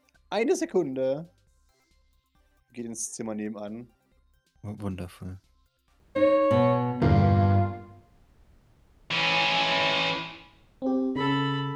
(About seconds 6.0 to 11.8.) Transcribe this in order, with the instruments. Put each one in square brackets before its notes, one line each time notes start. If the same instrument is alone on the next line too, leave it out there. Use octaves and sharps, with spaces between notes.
[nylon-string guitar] D#4 [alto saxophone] C#5
[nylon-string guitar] B2
[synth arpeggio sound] E2 A#2 D3 [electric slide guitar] G2 [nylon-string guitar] A#3 [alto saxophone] F4
[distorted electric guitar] E3 C#4
[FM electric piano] C4 G4
[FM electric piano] C#3 [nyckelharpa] A4 B5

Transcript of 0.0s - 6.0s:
Eine Sekunde. Geht ins Zimmer nebenan. wundervoll.